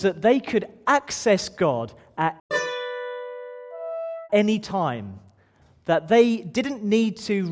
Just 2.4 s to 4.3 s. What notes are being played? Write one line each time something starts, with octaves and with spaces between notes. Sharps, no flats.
B4 D5
E5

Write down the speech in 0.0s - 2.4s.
that they could access God at